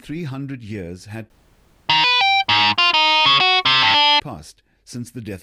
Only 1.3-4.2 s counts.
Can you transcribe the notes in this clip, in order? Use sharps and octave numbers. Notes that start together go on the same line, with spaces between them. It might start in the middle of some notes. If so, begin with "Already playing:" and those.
D#3
B4
G5
G#2
F4
D#4
C#3
F#4
C3
G2
D4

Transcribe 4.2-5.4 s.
passed since the death